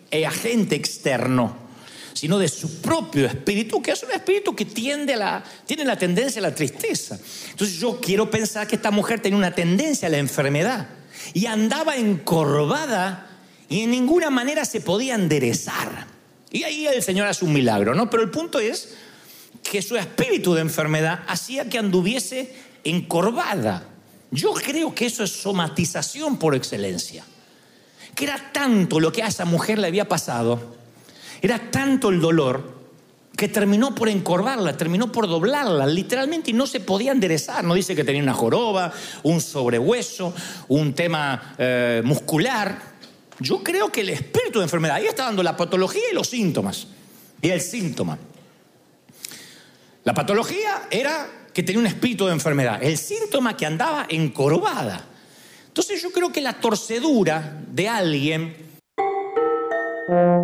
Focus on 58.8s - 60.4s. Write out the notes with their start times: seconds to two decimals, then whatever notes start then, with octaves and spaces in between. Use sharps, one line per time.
58.98 F#4 G4 G5
59.36 E4 A#4
59.71 E5
60.09 F3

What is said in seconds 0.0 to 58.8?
eh, agente externo, sino de su propio espíritu, que es un espíritu que tiende la, tiene la tendencia a la tristeza. Entonces yo quiero pensar que esta mujer tenía una tendencia a la enfermedad y andaba encorvada y en ninguna manera se podía enderezar. Y ahí el Señor hace un milagro, ¿no? Pero el punto es que su espíritu de enfermedad hacía que anduviese encorvada. Yo creo que eso es somatización por excelencia. Que era tanto lo que a esa mujer le había pasado, era tanto el dolor, que terminó por encorvarla, terminó por doblarla, literalmente, y no se podía enderezar. No dice que tenía una joroba, un sobrehueso, un tema eh, muscular. Yo creo que el espíritu de enfermedad, ahí está dando la patología y los síntomas. Y el síntoma. La patología era que tenía un espíritu de enfermedad. El síntoma que andaba encorvada. Entonces yo creo que la torcedura de alguien